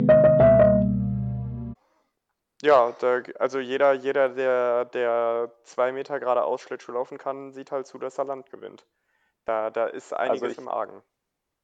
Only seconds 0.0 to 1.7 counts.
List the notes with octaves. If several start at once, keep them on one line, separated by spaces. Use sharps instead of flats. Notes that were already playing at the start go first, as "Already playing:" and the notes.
Already playing: C3 D#3 G#3 B3
D#5
D#5
C#2 B2 G3 A#3 E5
D#5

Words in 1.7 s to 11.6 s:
ja, da, also jeder, jeder, der, der zwei Meter geradeaus Schlittschuh laufen kann, sieht halt zu, dass er Land gewinnt. Da, da ist einiges ich- im Argen.